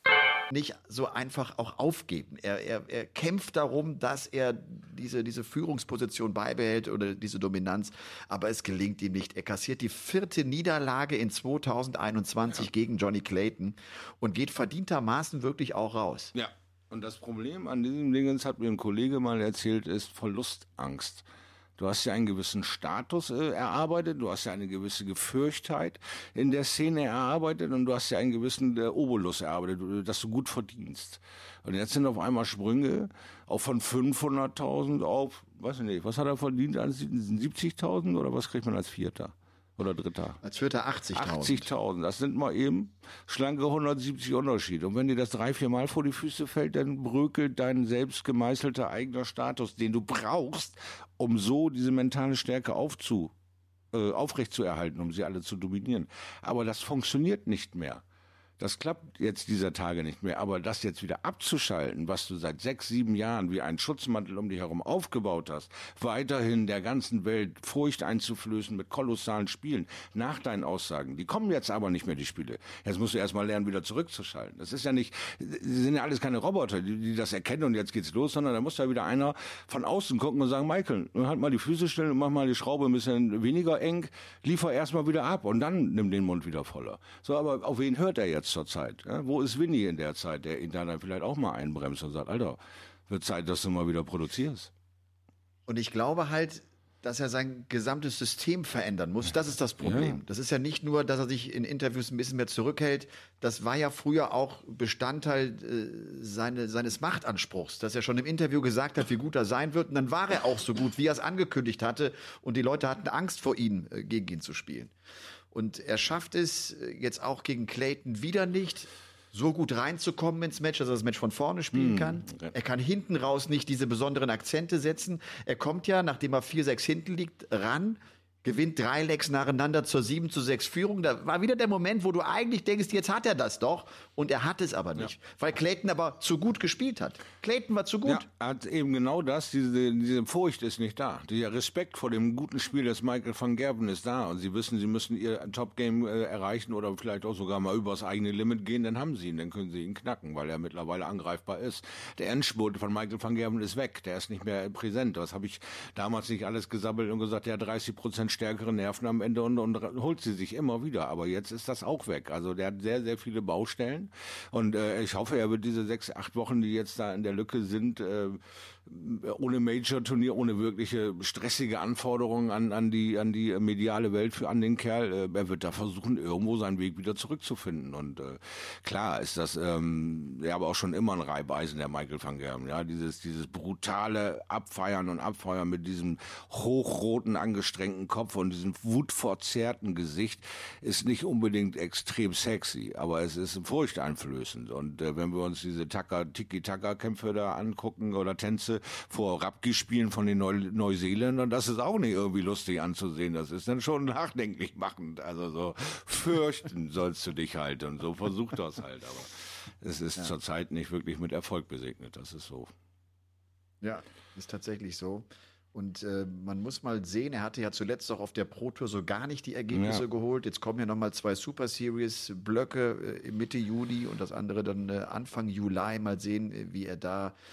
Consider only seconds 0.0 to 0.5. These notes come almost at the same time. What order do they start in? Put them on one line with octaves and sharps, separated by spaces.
C5 A4 F#5 D5 G5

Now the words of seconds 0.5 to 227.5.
nicht so einfach auch aufgeben. Er, er, er kämpft darum, dass er diese, diese Führungsposition beibehält oder diese Dominanz. Aber es gelingt ihm nicht. Er kassiert die vierte Niederlage in 2021 gegen Johnny Clayton und geht verdientermaßen wirklich auch raus. Ja. Und das Problem an diesem Dingens hat mir ein Kollege mal erzählt, ist Verlustangst. Du hast ja einen gewissen Status äh, erarbeitet, du hast ja eine gewisse Gefürchtheit in der Szene erarbeitet und du hast ja einen gewissen äh, Obolus erarbeitet, äh, dass du gut verdienst. Und jetzt sind auf einmal Sprünge auch von 500.000 auf, weiß ich nicht, was hat er verdient als 70.000 oder was kriegt man als Vierter oder Dritter? Als Vierter 80.000. 80.000, das sind mal eben schlanke 170 Unterschiede. Und wenn dir das drei, vier Mal vor die Füße fällt, dann bröckelt dein selbst gemeißelter eigener Status, den du brauchst, um so diese mentale Stärke aufzu, äh, aufrechtzuerhalten, um sie alle zu dominieren. Aber das funktioniert nicht mehr. Das klappt jetzt dieser Tage nicht mehr. Aber das jetzt wieder abzuschalten, was du seit sechs, sieben Jahren wie ein Schutzmantel um dich herum aufgebaut hast, weiterhin der ganzen Welt Furcht einzuflößen mit kolossalen Spielen, nach deinen Aussagen. Die kommen jetzt aber nicht mehr, die Spiele. Jetzt musst du erstmal lernen, wieder zurückzuschalten. Das ist ja nicht, sie sind ja alles keine Roboter, die, die das erkennen und jetzt geht's los, sondern da muss ja wieder einer von außen gucken und sagen, Michael, halt mal die Füße still und mach mal die Schraube ein bisschen weniger eng, liefer erstmal wieder ab und dann nimm den Mund wieder voller. So, aber auf wen hört er jetzt zur Zeit? Ja? Wo ist Winnie in der Zeit, der ihn dann vielleicht auch mal einbremst und sagt, Alter, wird Zeit, dass du mal wieder produzierst. Und ich glaube halt, dass er sein gesamtes System verändern muss. Das ist das Problem. Ja. Das ist ja nicht nur, dass er sich in Interviews ein bisschen mehr zurückhält. Das war ja früher auch Bestandteil äh, seine, seines Machtanspruchs, dass er schon im Interview gesagt hat, wie gut er sein wird. Und dann war er auch so gut, wie er es angekündigt hatte. Und die Leute hatten Angst vor ihm, äh, gegen ihn zu spielen. Und er schafft es äh, jetzt auch gegen Clayton wieder nicht so gut reinzukommen ins Match, dass er das Match von vorne spielen kann. okay. Er kann hinten raus nicht diese besonderen Akzente setzen. Er kommt ja, nachdem er 4-6 hinten liegt, ran, gewinnt drei Lecks nacheinander zur 7 zu 6 Führung. Da war wieder der Moment, wo du eigentlich denkst, jetzt hat er das doch. Und er hat es aber nicht. Weil Clayton aber zu gut gespielt hat. Clayton war zu gut. Ja, hat eben genau das, diese, diese Furcht ist nicht da. Der Respekt vor dem guten Spiel des Michael van Gerben ist da und sie wissen, sie müssen ihr Top-Game äh, erreichen oder vielleicht auch sogar mal übers eigene Limit gehen, dann haben sie ihn, dann können sie ihn knacken, weil er mittlerweile angreifbar ist. Der Endspurt von Michael van Gerben ist weg, der ist nicht mehr präsent. Das habe ich damals nicht alles gesammelt und gesagt, ja 30 Prozent stärkere Nerven am Ende und, und holt sie sich immer wieder. Aber jetzt ist das auch weg. Also der hat sehr, sehr viele Baustellen. Und äh, ich hoffe, er wird diese sechs, acht Wochen, die jetzt da in der Lücke sind, äh, ohne Major-Turnier, ohne wirkliche stressige Anforderungen an, an die an die mediale Welt für an den Kerl, äh, er wird da versuchen, irgendwo seinen Weg wieder zurückzufinden. Und äh, klar ist das ähm, ja aber auch schon immer ein Reibeisen der Michael van Gerben. Ja, dieses dieses brutale Abfeiern und Abfeuern mit diesem hochroten angestrengten Kopf und diesem wutverzerrten Gesicht ist nicht unbedingt extrem sexy, aber es ist furchteinflößend. Und äh, wenn wir uns diese Taka Tiki Taka Kämpfe da angucken oder Tänze vor Rugby-Spielen von den Neu Neuseeländern, das ist auch nicht irgendwie lustig anzusehen. Das ist dann schon nachdenklich machend. Also so fürchten sollst du dich halt und so versuch das halt. Aber es ist ja. zurzeit nicht wirklich mit Erfolg besegnet. Das ist so. Ja, ist tatsächlich so. Und äh, man muss mal sehen, er hatte ja zuletzt auch auf der Pro Tour so gar nicht die Ergebnisse ja. geholt. Jetzt kommen ja nochmal zwei Super Series Blöcke äh, Mitte Juli und das andere dann äh, Anfang Juli. Mal sehen, äh, wie er da